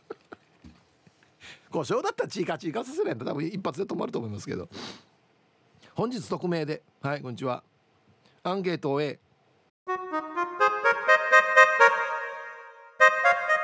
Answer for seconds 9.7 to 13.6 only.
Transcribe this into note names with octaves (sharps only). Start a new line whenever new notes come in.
F#4
D#4
F4
G#4 C5
A#4 C#5
C5 D#5
C5 D#5
C5 D#5
A#4 C#5
C5 D#5
C#5 F5
D#5